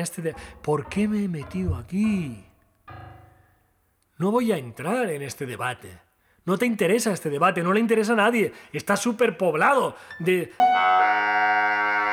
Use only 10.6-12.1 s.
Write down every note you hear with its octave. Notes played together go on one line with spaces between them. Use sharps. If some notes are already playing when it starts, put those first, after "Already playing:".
Already playing: F#5
F#2
G#2